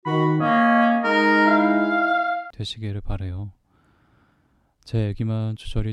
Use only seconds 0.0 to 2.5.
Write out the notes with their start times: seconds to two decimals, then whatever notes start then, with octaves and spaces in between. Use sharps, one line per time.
0.05 D#3 F#4 B5
0.40 A#3 C#4 D#5
1.04 G#3 D#4 A#4
1.47 E4 F5